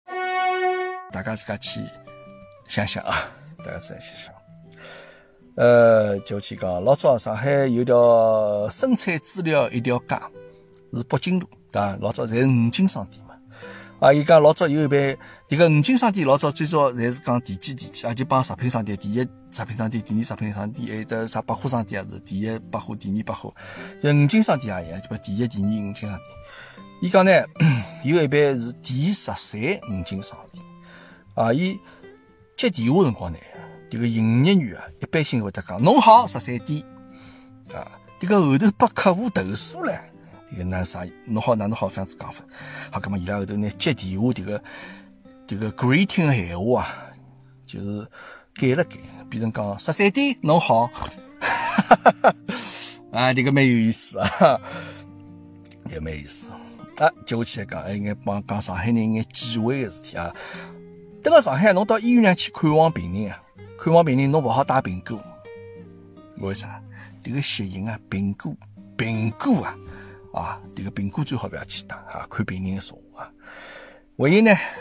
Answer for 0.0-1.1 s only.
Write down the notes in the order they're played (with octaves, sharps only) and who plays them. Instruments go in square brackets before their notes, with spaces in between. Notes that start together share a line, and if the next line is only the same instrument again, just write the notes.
[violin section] F#4